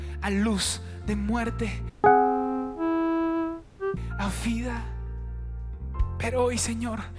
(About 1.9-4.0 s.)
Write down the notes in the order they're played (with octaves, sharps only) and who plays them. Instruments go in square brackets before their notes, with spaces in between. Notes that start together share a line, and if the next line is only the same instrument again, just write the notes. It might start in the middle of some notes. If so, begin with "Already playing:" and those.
[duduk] C4 [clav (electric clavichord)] G#4 F#5
[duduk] E4
G4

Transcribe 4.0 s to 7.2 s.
a vida. Pero hoy, Señor,